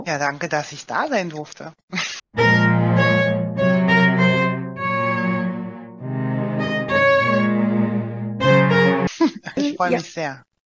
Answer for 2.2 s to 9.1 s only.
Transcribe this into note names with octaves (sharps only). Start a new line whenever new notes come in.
A#2 F3 G#3 A#4
C#5
C3 F#3 C#5
A#4
C5
A#2 F#3 C#5
C3 D#3 G#3
D#5
C#5
A#2 G#3
C#3 F#3 C5
A#4